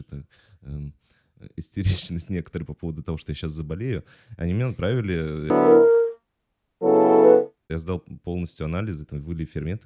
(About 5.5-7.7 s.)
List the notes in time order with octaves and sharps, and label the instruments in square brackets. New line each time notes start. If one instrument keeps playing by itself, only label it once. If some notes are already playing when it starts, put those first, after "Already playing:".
Already playing: [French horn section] D2 D3 F#3 B3 E4
[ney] A#4
[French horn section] C#3 F#3 B3 E4 A4
[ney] B4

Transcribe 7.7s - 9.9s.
я сдал полностью анализы, там выли ферменты,